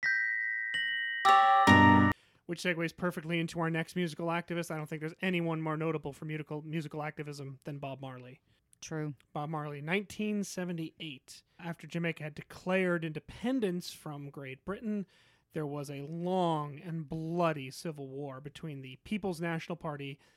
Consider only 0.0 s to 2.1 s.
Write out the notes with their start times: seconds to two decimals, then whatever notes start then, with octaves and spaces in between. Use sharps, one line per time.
0.03 G6 A#6 B6
0.74 A#6 F#7
1.25 G4 C#5 D6 E6 A6
1.67 G2 B2 A#4 A#5 A#6